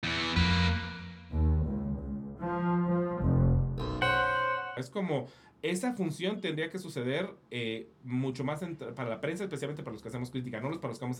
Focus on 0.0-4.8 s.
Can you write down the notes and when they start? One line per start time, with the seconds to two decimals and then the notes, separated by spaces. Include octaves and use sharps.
0.04 E2 E3
0.36 F2 A#3 B4
1.31 D#2
1.67 C#2
2.00 C#2
2.38 F3
2.87 F3
3.21 F1
3.78 B1 F#2
4.02 C#4 C5 F#5